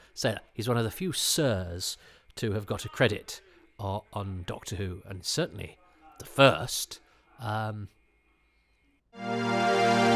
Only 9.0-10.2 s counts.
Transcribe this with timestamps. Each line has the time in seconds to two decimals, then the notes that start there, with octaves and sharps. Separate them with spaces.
9.12 A#2 G3 A#3 F5
9.52 G5